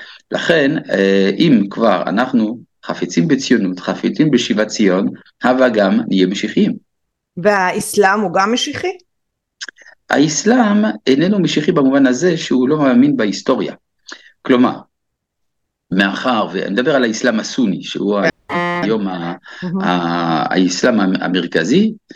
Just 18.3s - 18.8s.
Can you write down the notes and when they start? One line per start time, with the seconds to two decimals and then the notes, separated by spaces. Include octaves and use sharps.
18.49 F3